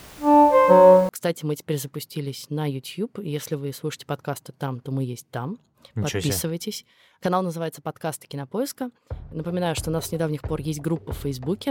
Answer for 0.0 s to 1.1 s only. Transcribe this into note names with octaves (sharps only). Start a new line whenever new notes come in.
D4
C5
F#3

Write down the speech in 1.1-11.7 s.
Кстати, мы теперь запустились на YouTube. Если вы слушаете подкасты там, то мы есть там. Ничего себе. Подписывайтесь. Канал называется «Подкасты Кинопоиска». Напоминаю, что у нас с недавних пор есть группа в Фейсбуке.